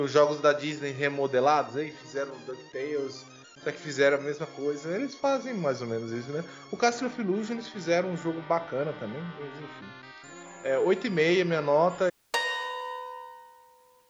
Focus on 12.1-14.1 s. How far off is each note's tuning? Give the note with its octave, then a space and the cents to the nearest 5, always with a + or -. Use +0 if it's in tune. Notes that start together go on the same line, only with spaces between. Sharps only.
B4 +30 A#5 +0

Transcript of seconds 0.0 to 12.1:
os jogos da Disney remodelados aí, fizeram DuckTales, só que fizeram a mesma coisa. Eles fazem mais ou menos isso, né? O Castle of Illusion eles fizeram um jogo bacana também, mas enfim. É 8,5 minha nota